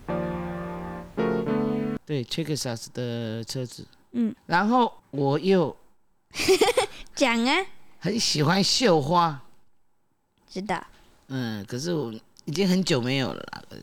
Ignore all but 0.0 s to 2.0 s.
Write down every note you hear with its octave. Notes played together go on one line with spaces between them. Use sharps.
D#2 F3 D5
C#3 F3 A3 F#4 A#4
D3 A3 B3